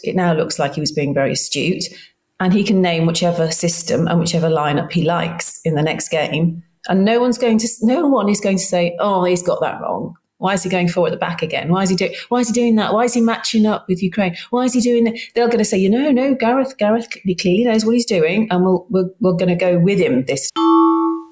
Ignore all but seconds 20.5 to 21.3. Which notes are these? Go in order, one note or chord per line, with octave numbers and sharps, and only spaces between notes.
E4 A5 C#6 D6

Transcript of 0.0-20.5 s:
It now looks like he was being very astute and he can name whichever system and whichever lineup he likes in the next game and no one's going to, no one is going to say, oh, he's got that wrong. Why is he going forward at the back again? Why is he doing? Why is he doing that? Why is he matching up with Ukraine? Why is he doing that? They're going to say, you know, no, Gareth, Gareth clearly knows what he's doing, and we'll, we're, we're going to go with him this